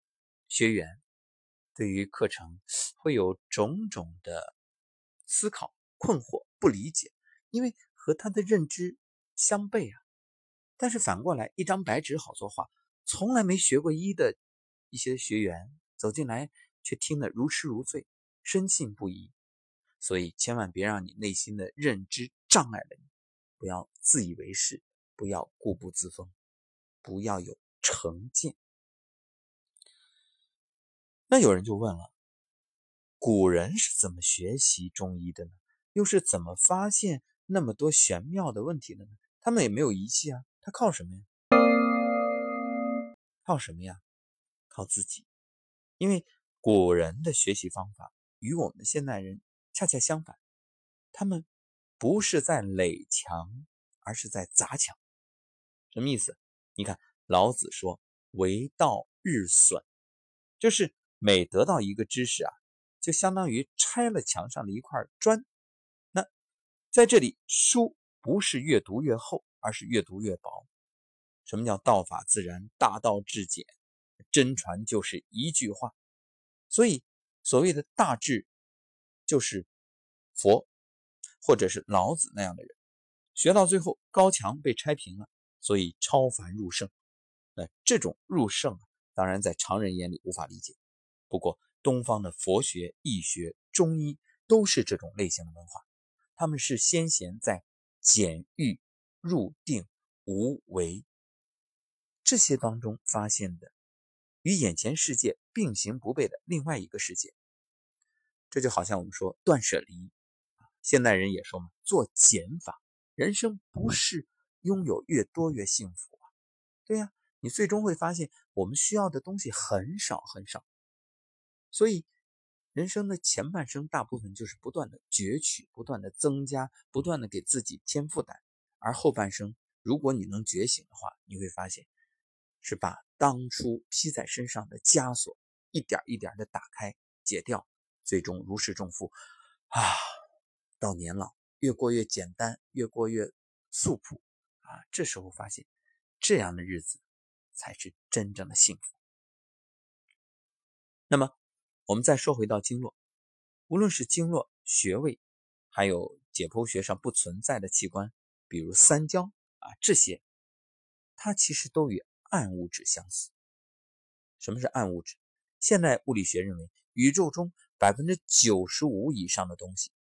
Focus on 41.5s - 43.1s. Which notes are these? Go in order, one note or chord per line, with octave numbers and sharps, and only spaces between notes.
A#3 C4 D5 F5 D#6 C7